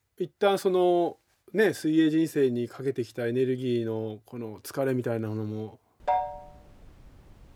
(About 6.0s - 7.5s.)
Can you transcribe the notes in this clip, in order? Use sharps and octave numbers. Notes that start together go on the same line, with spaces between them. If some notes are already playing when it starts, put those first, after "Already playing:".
D5 F#5 A#5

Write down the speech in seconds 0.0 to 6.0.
一旦そのね水泳人生にかけてきたエネルギーのこの疲れみたいなのも